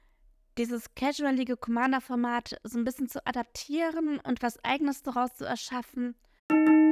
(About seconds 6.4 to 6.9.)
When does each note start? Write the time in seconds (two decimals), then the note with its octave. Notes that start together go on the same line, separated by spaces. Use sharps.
6.50 D#4
6.67 D#4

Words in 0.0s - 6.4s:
dieses casualige Commander-Format so ein bisschen zu adaptieren und was Eigenes daraus zu erschaffen.